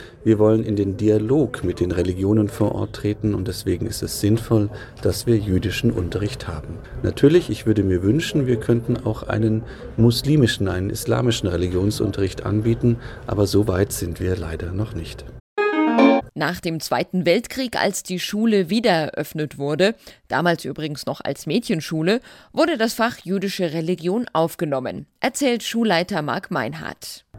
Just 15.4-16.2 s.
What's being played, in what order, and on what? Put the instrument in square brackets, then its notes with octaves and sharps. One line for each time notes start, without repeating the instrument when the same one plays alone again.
[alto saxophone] G#4
D#4
A#3
[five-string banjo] C#4 F4 G5